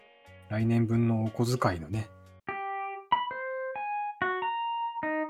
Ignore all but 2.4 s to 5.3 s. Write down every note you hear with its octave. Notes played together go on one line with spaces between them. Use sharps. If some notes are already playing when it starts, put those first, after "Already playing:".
G4
B5
C5
G#5
F#4
A#5
D#4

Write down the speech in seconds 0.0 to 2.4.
来年分のお小遣いのね、